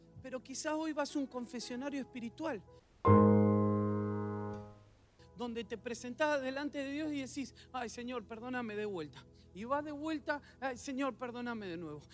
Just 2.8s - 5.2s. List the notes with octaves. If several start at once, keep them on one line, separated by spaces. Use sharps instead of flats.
G#2 A#4 C6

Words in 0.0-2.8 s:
pero quizás hoy vas a un confesionario espiritual,